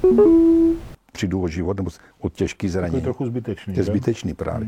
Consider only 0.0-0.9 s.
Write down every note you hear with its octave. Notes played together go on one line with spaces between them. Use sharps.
F#4
A#3
G#4
E4